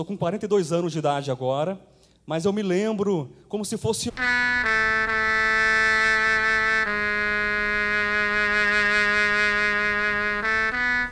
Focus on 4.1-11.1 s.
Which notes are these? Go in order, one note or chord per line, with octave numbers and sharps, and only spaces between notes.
B3
A3
A3
G#3
A3
B3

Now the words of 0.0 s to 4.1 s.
com 42 anos de idade agora, mas eu me lembro como se fosse